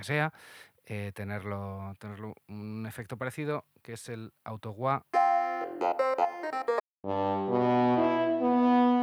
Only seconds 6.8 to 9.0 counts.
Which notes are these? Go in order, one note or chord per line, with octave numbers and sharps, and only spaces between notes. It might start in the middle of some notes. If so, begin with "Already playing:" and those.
G2
B2
E4
B3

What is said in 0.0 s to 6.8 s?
que sea, eh, tenerlo, tenerlo un efecto parecido que es el auto wah